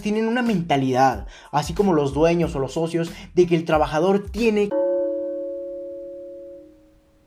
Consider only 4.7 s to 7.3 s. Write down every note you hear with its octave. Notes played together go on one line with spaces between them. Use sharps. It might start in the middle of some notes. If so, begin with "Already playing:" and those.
D#4 F4 C#5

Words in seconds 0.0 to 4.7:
tienen una mentalidad, así como los dueños o los socios, de que el trabajador tiene